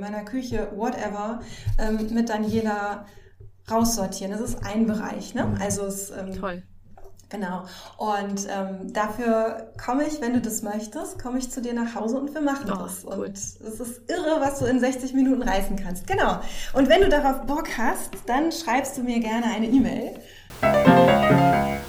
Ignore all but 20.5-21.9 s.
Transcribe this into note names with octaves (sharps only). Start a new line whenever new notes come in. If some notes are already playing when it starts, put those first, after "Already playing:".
C#2 E5
D5
C3 F3 A#3 C5
C5
C#2 C#5
D#5
C#3 F3
F5
C#2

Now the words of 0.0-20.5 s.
meiner Küche, whatever, ähm, mit Daniela raussortieren. Das ist ein Bereich, ne? Also es, ähm, Toll. Genau. Und ähm, dafür komme ich, wenn du das möchtest, komme ich zu dir nach Hause und wir machen oh, das. Cool. Und es ist irre, was du in 60 Minuten reißen kannst. Genau. Und wenn du darauf Bock hast, dann schreibst du mir gerne eine E-Mail